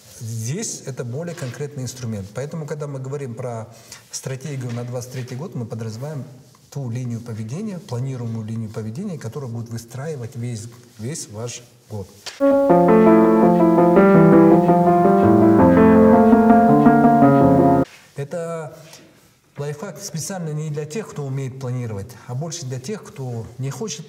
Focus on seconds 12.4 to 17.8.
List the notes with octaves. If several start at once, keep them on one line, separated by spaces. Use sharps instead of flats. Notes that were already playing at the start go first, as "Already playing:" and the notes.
Already playing: C#4
C#4
F3
A3
E4
A3
F3
E4
F3
G3
E3
E3
F3
F3
F4
G3
A2
E4
F2
A3
A3
A#3
A#3
A#3
D3
A#3
A#3
C#3
F2
F3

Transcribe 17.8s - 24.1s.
Это лайфхак специально не для тех, кто умеет планировать, а больше для тех, кто не хочет